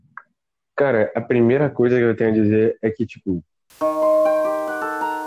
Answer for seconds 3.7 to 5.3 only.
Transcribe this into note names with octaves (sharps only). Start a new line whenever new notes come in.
D#3
C6
G5
G4
F#5
A4
A#5